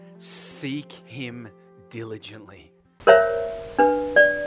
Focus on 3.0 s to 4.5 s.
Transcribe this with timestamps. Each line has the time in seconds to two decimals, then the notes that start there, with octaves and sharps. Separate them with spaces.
3.07 A#4 C5 C#5 E5 A#5
3.79 D4 B4
4.16 D5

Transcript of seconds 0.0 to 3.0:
Seek him diligently.